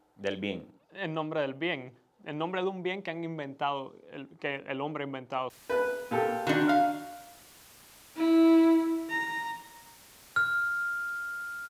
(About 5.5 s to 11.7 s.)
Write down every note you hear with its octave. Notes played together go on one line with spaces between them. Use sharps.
B4 F#6
A#2 G4 A4
D#3 D4 F#4
F5
E4
A#5
F6